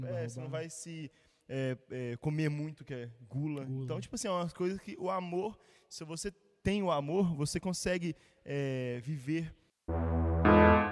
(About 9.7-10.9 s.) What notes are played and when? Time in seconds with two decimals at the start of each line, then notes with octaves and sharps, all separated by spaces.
9.88 E2
10.45 G#2 F4 A4 B4 D#5